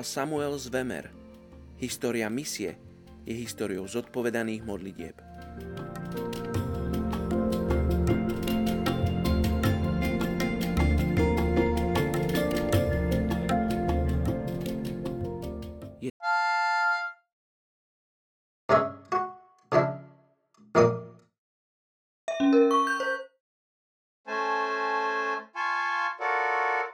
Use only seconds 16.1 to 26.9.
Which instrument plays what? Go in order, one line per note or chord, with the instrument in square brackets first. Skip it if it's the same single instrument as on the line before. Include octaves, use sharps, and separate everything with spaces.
[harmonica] F5 A5
[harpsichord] G2 C3 C#4 G#4 E5
F#4
C#3 F3 D4 E4
A1 F2 A#2 A#3 F5 D#6
[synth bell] E5
C#4
A#4
C#6
G6
C5
[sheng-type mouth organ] A3 C#4 C5 G#5 A5
F4 F5 G#5 A5 C6 C#6
F4 F#4 A4 A#4 C#5 D5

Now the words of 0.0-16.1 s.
Samuel z Vemer, história misie je históriou zodpovedaných modlitieb. Je